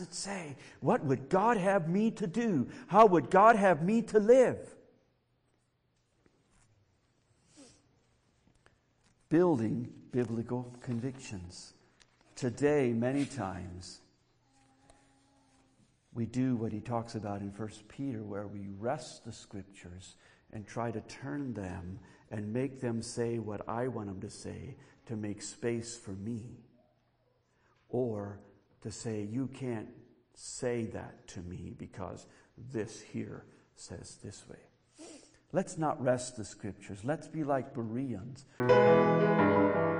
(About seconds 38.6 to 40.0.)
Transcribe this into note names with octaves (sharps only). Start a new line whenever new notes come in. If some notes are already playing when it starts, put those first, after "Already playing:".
Already playing: B2
G#3 B4
E3
E3
G#3
G2
G2
E3